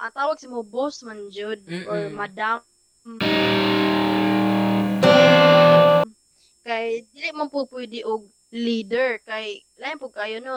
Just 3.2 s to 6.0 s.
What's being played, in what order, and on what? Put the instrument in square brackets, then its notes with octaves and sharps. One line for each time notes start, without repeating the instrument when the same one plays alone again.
[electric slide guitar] G3 D#4
[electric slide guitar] E3 B3 G5 [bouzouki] C4 D4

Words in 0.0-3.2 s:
Ang tawag sa mo boss man jud or madam.